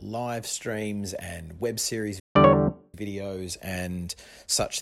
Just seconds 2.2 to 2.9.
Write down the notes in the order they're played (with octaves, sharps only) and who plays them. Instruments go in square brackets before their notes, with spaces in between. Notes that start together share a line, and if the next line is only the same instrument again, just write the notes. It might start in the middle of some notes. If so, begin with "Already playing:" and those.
[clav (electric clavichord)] E2 D3 G3 D5
C#5